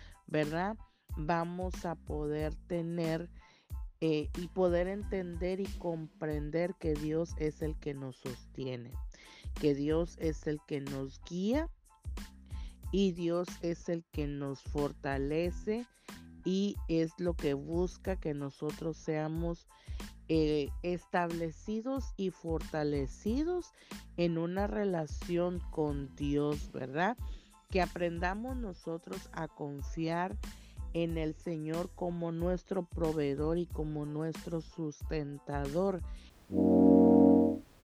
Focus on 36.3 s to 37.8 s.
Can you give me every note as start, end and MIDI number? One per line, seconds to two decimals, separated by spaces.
36.53 37.54 42
36.53 37.54 54
36.53 37.54 58
36.53 37.54 61
36.53 37.54 63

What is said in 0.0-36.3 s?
¿verdad? Vamos a poder tener eh, y poder entender y comprender que Dios es el que nos sostiene, que Dios es el que nos guía y Dios es el que nos fortalece y es lo que busca que nosotros seamos eh, establecidos y fortalecidos en una relación con Dios, ¿verdad? Que aprendamos nosotros a confiar en el Señor como nuestro proveedor y como nuestro sustentador.